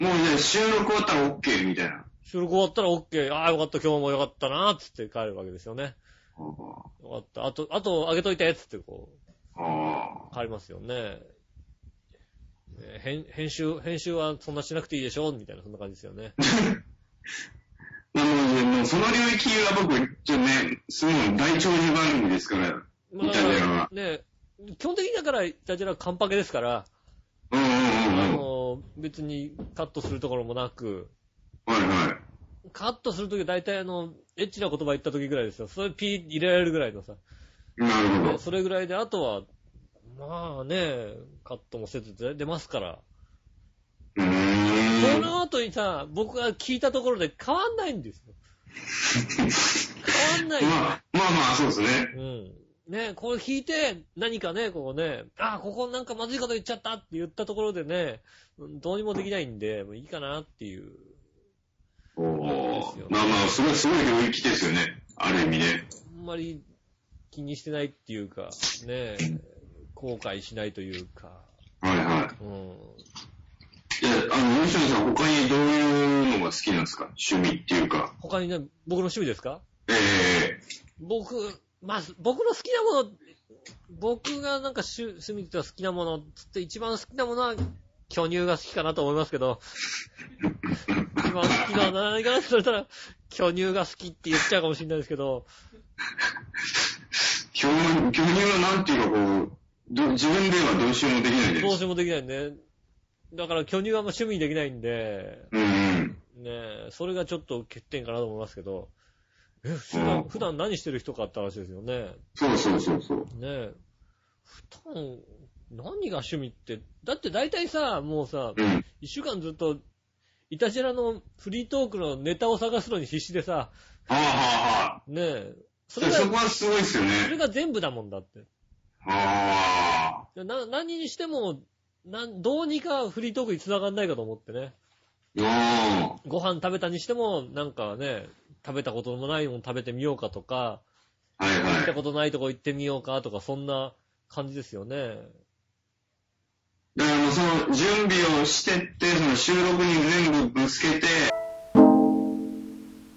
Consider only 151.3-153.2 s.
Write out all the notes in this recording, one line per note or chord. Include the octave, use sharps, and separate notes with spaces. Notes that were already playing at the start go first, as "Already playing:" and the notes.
Already playing: E5
A3 C4 D#4